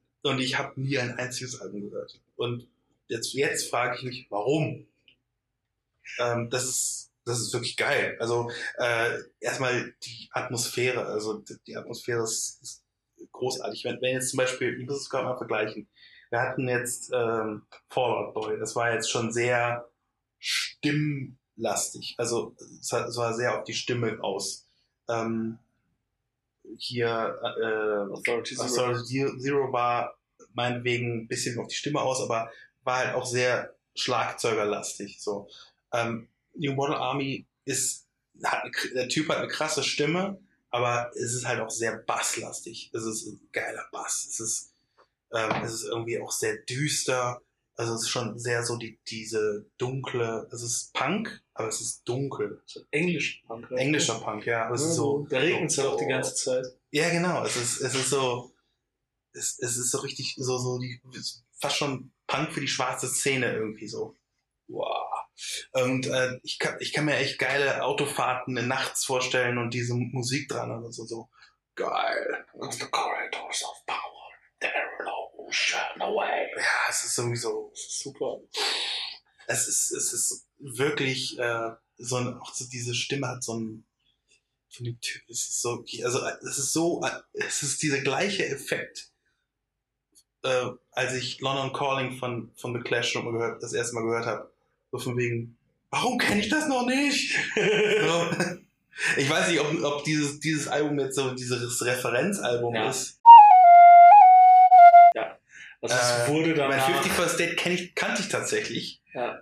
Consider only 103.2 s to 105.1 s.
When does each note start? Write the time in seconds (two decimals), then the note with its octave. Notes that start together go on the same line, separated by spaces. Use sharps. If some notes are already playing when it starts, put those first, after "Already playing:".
103.26 A#5
103.38 G#5
103.51 F#5
103.64 F5
104.11 G#5
104.21 F#5
104.71 F#5
104.78 F5
104.92 F5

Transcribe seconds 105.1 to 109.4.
ja. Also es Äh, wurde dann Mein 50 First Date kenn ich, kannte ich tatsächlich. Ja.